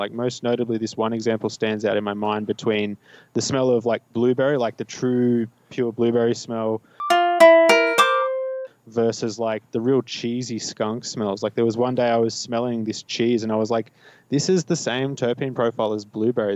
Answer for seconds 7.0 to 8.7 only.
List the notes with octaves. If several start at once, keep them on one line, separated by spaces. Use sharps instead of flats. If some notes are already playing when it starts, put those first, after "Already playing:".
Already playing: D6
F4
E4
A#4
C5 D6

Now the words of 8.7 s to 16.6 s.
versus like the real cheesy skunk smells. Like there was one day I was smelling this cheese and I was like, this is the same terpene profile as blueberry.